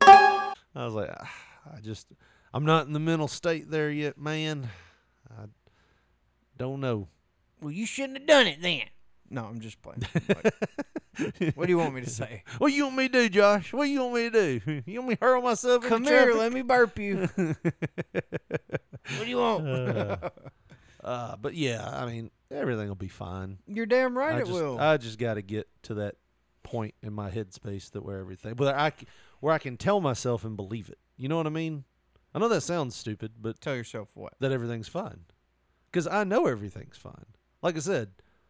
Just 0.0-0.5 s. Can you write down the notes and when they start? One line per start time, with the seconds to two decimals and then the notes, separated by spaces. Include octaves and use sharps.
0.01 C#5
0.07 G4
0.13 G#5